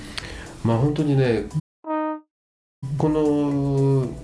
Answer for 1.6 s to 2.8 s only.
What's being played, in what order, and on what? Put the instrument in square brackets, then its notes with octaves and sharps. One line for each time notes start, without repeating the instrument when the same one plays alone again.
[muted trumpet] D#4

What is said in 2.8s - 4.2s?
この